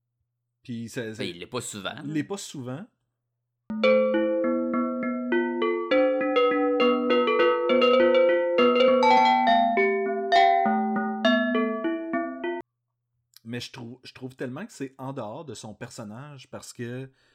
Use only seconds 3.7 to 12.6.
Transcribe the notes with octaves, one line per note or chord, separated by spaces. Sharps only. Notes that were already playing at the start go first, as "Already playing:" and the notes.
Already playing: A3
A4 C5
E4
B3
B3
B3
F4
A4
D4 C5
D4
B4
D4
B3 B4
F4 B4
A4
F4 B4
B3 C5
B4
C5
F4
C5
F4
B3 B4
B4
C5
B3
A5
G5
B3 A5
G5
A3 F5
G4
C4
F5
G4 G5
A3
A3
B3 E5
A4
E4
C4
F4